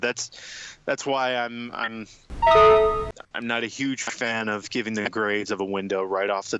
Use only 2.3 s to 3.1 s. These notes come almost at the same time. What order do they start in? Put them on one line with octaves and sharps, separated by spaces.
A#5 E5 D#6 A4